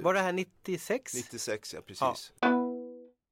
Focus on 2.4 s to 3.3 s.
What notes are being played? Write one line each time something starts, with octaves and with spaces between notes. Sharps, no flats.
B3 E4 B4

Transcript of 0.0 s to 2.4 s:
Var det här 96? 96 ja Ja. precis.